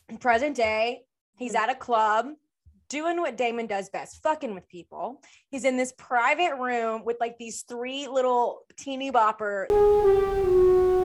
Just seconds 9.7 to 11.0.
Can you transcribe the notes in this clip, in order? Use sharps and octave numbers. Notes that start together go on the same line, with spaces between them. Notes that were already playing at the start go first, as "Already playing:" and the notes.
Already playing: G#4
G4
F#4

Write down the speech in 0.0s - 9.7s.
present day. He's Mhm. at a club doing what Damon does best, fucking with people. He's in this private room with like these three little teeny bopper.